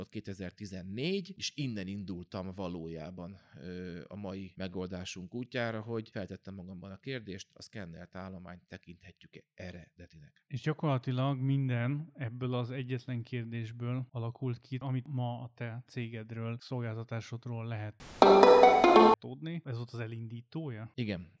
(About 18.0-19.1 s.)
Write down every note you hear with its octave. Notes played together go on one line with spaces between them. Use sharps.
G3
B4
F#5
F4
A3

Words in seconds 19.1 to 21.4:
tudni. Ez volt az elindítója? Igen,